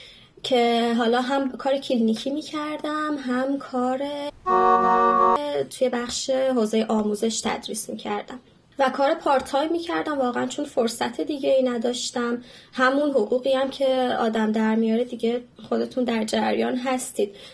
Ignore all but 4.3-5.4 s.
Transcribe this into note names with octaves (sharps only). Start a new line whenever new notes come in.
F#3 A#3 F#4
F#3 A#3 F#4
F#3 A#3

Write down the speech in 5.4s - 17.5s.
توی بخش حوزه آموزش تدریس می‌کردم و کار part-time می‌کردم. واقعا چون فرصت دیگه ای نداشتم. همون حقوقی هم که آدم در میاره دیگه خودتون در جریان هستید.